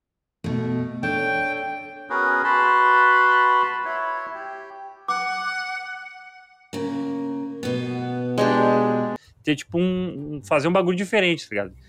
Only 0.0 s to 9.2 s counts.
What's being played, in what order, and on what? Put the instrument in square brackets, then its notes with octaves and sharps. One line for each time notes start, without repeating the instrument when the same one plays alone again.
[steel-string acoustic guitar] B2 A3
[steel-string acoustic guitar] D4 A4 C#5 [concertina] G5
[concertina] B3 C#4 F#4 G#4 A#4 B4
F#4 B4 A5 B5 C6
E4 C#5
G4
[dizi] F#5 [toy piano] D6
[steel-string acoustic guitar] C#3 A#3
B2 B3
[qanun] G#3 D4 G4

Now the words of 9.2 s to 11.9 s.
ter, tipo, um, fazer um bagulho diferente, tá ligado?